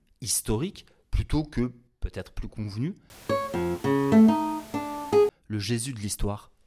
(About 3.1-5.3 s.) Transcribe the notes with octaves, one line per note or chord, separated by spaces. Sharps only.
C#5
F2
C#3
A3
D#4
D4
G#4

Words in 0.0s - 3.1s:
historique, plutôt que, peut-être plus convenu,